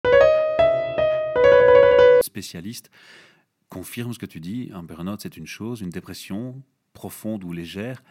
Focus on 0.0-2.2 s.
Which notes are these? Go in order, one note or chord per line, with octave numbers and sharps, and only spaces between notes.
B4
C#5
D#5
E5
D#5
B4
C#5
B4
C#5
B4
C#5
B4
C#5
B4